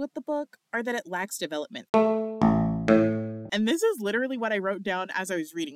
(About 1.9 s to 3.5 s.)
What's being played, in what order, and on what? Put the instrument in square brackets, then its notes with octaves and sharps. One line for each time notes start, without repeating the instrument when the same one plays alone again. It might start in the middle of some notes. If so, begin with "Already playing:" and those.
[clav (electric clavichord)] A3
A1
A2